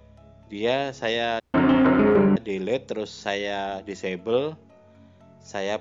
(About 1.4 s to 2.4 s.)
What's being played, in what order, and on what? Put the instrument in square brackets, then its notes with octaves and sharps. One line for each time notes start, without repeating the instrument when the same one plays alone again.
[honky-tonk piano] F#2 D3 F#3 [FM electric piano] C4
[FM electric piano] C4
[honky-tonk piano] F#2 D3 F#3
[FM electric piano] G#3
[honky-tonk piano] D3 F#3 [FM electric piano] G3